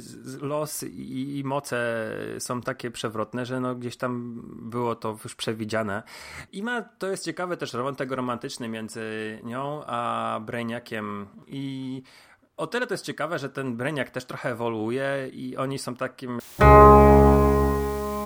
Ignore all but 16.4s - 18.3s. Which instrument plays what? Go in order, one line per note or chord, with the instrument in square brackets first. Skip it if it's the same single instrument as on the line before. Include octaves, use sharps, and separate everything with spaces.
[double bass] C#2 [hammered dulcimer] G#3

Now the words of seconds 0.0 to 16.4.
los i, i moce są takie przewrotne, że no, gdzieś tam było to już przewidziane. I ma, to jest ciekawe też wątek romantyczny między nią a Brainiakiem i o tyle to jest ciekawe, że ten Breniak też trochę ewoluuje i oni są takim